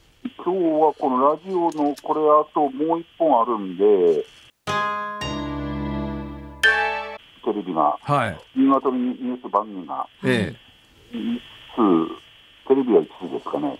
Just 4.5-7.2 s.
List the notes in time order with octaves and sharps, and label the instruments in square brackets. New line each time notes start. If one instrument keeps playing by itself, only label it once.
[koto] G#3 G#4
[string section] C#2 D4 E4 [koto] A#5
[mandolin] A4 G#5 [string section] D5 E5 C#6 [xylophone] G6 A6 G7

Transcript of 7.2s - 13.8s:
テレビが、はい、新潟のニュース番組が、え え、5 つ、テレビは5つですかね。